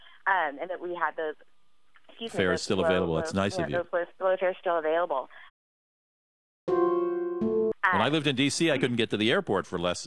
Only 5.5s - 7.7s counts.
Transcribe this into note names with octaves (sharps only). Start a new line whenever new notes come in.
F4 F#4 C5
A3